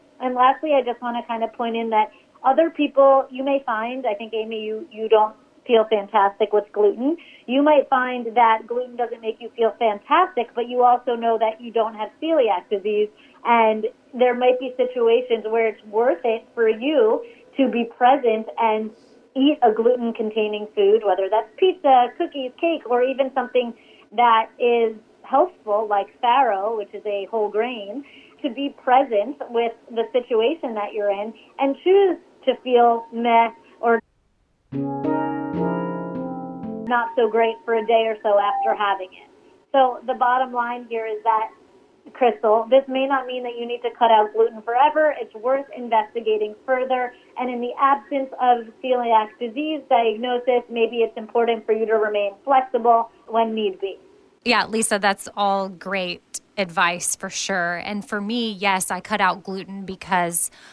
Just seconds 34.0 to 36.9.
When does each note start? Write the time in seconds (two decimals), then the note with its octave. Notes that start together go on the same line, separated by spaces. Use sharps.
34.72 C#3 B3 C#4 G#4
35.04 C#4 D#4 A#4 D#5
35.53 F3 D4 E4 G#4 A#4
36.15 C4
36.63 A3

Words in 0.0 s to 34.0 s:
And lastly, I just want to kind of point in that other people you may find, I think Amy, you, you don't feel fantastic with gluten. You might find that gluten doesn't make you feel fantastic, but you also know that you don't have celiac disease and there might be situations where it's worth it for you to be present and eat a gluten containing food, whether that's pizza, cookies, cake, or even something that is healthful like farro, which is a whole grain, to be present with the situation that you're in and choose to feel meh or